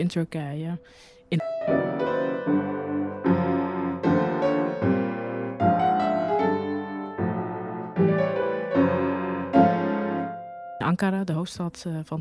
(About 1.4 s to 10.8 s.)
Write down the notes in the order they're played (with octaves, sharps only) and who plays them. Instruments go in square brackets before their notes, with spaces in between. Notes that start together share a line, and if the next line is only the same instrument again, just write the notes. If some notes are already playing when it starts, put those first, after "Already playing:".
Already playing: [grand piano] E5
D#5
[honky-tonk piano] D#2 C#3 F#3 B3 E4 [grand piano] D5
[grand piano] B4
C5
[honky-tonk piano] G1 G2 D3
F#2 C#3 F3
[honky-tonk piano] D#2 D3 F3 A3 [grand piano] C5
[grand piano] C#5
[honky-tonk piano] A#2 G3 C4
[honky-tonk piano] A#1 G#2 F3 [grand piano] F5
[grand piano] F#5
E5
G#4
[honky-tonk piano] G2 D3 G3 [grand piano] A4
[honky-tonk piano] B1 A2 F3
[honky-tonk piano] A2 E3 G3 [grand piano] G4
[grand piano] D5
C#5
C5
B4
C#5
[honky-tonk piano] F#2 C#3 F3 [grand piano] C5
[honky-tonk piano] G#2 F3 A3 C#4 [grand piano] F5